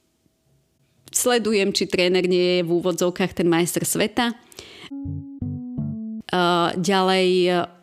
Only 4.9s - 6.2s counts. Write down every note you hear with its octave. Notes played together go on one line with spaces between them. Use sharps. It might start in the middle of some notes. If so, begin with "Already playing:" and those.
Already playing: C#4
F#2 D3
G2 D3 B3
G2 D3 A3